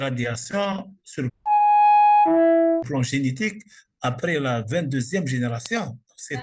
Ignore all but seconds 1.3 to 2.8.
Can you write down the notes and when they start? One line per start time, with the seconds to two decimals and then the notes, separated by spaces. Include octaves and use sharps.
1.47 G#5
2.26 E4